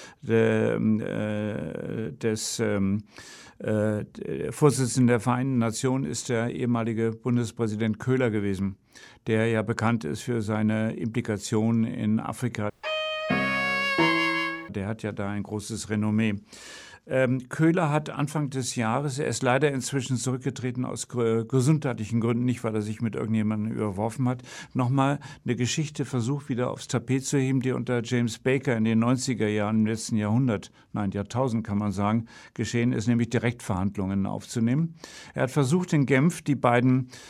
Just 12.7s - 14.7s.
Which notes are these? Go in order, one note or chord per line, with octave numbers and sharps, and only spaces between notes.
D#5
C2 C#5
E3 A#5 C6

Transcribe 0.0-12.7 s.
der äh, des ähm, äh, Vorsitzenden der Vereinten Nationen ist der ehemalige Bundespräsident Köhler gewesen, der ja bekannt ist für seine Implikationen in Afrika.